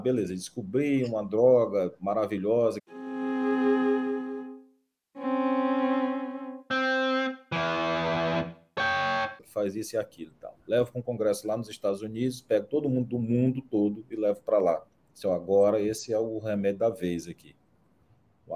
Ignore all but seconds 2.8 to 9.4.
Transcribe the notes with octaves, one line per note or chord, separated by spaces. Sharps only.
C4 G#4
C4 C#4
C4
E2 E3
C#5 G5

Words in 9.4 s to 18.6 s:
que faz isso e aquilo, tal. Levo para um congresso lá nos Estados Unidos, pego todo mundo do mundo todo e levo para lá. Então, agora esse é o remédio da vez aqui. O